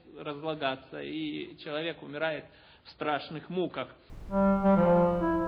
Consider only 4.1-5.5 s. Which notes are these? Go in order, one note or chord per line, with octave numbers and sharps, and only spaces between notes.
G3
G3
F3
E4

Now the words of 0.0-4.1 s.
разлагаться, и человек умирает в страшных муках.